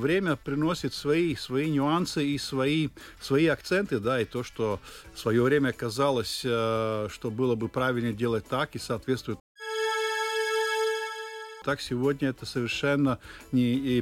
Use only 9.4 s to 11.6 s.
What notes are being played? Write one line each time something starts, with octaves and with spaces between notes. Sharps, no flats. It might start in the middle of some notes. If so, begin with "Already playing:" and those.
A4 G#6